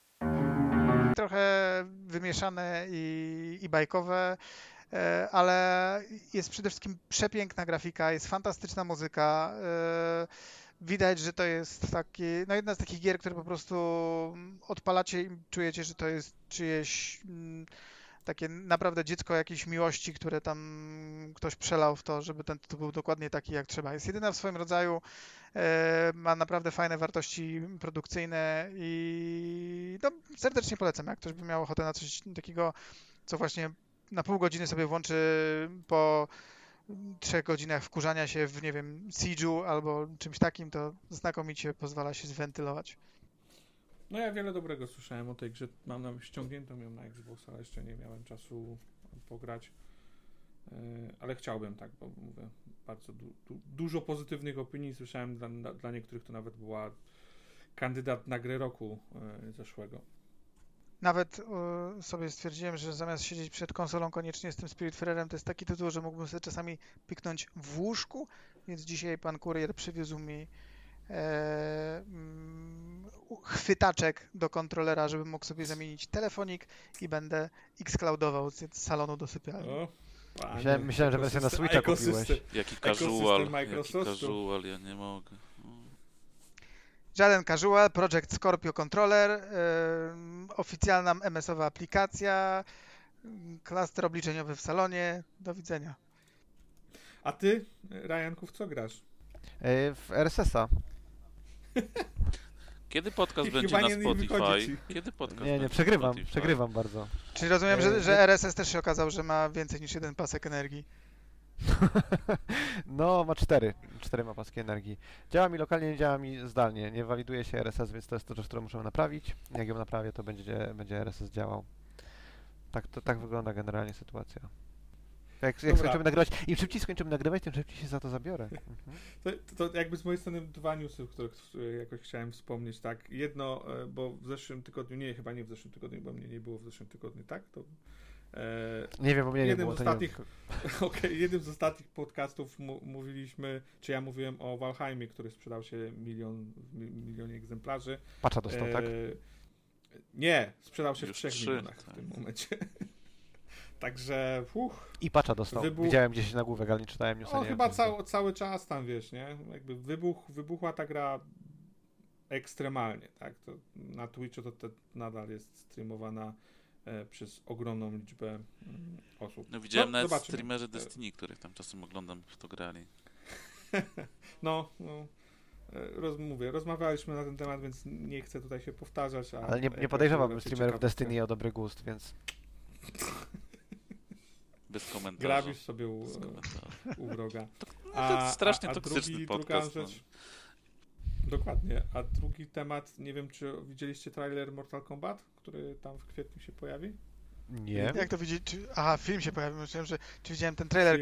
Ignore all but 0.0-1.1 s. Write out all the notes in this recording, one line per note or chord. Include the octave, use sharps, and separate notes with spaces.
D#2
C#3
C#3
D#2
B2